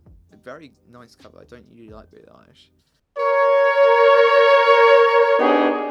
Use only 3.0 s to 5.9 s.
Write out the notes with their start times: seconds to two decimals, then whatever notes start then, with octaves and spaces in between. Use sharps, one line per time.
3.19 A#4 C#5
5.39 B3 D4 D#4 G4 G#4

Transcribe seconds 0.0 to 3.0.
A very nice cover. I don't usually like Billie Eilish,